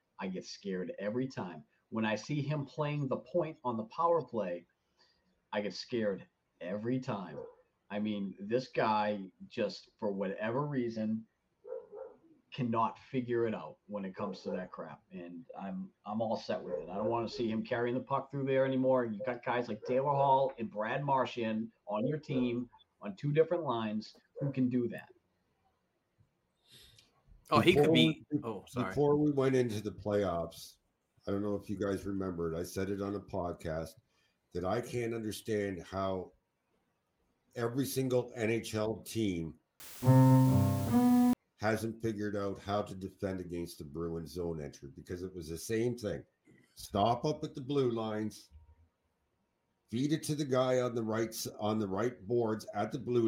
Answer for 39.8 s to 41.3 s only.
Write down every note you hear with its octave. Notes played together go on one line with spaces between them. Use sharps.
C3
G2
B3